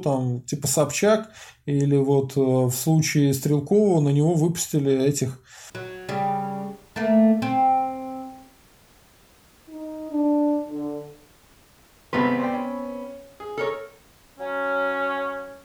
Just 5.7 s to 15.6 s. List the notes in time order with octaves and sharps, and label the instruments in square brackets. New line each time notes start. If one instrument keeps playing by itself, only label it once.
[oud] F#3
C#3 G3
A3 A#3
C4
[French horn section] D#4
D4
D3
[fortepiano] G#1 C3 C6 [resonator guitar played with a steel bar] B3 C4 B4
[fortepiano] C5 D5 G5
C#4
G#4
[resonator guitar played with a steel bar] A4 A#4 C#5
[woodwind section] F#3 C#4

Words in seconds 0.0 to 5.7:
там типа Собчак, или вот в случае Стрелкова на него выпустили этих